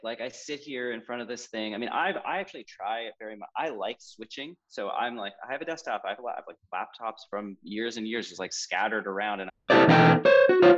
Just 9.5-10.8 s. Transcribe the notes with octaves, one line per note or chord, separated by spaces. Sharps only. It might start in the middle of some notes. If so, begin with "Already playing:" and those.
E4 G4 A4 C5 D5
B2 E3 D#4 E4 A4 G5
C5 C#5
F#4
F4 C5 C#5